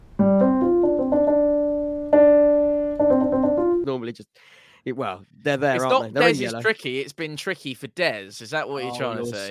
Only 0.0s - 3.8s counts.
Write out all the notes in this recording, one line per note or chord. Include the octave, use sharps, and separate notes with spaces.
G3
C4
F4
D4
C4
D4
D4
D4
D4
C4
D4
C4
D4
F4